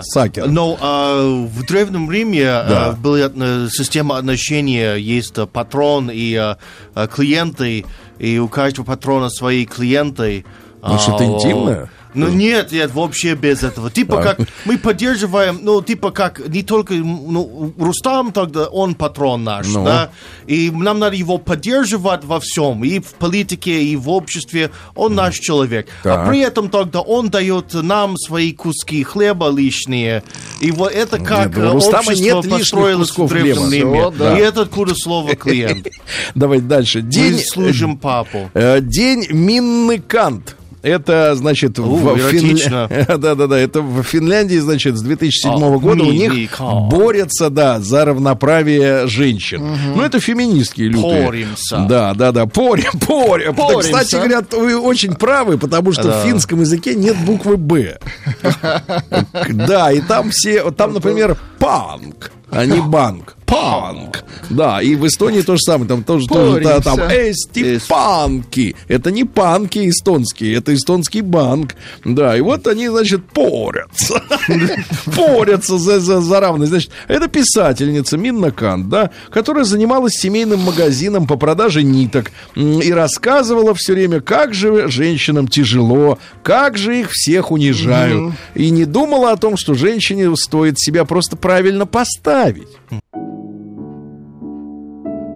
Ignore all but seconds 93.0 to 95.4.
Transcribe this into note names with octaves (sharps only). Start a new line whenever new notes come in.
G#1 G#2 E3 F#5
D2 D3
D2 D3
E1 D2 D3 E5